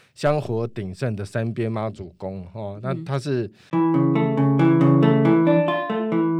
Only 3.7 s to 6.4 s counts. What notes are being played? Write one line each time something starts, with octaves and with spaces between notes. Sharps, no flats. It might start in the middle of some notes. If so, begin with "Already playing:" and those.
E3
C#3
A3
C#3
E3
C#3
A3
E3
D4
F4
A3
E3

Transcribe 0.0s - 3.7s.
香火鼎盛的三边妈祖宫哦。那它是